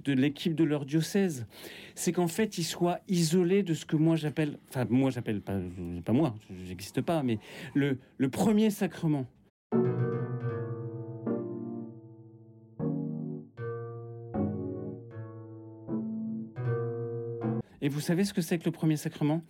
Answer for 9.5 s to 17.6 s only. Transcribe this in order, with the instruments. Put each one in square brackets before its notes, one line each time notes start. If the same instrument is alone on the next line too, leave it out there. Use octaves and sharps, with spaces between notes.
[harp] C3 [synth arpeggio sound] F3 A#3 D#4 F#4 A4
[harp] B2
A#2
B2
A#2
A2
[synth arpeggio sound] G3 A#3 D4 F4
D#3 F#3 A#3 C#4
[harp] A#2
[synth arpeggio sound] G2 D#3 G#3 C#4 F#4
[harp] A2
[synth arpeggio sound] C3 E3 A3
[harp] B2
A#2
[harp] B2 [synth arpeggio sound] E3 A3 C4 F4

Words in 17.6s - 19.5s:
Et vous savez ce que c'est que le premier sacrement?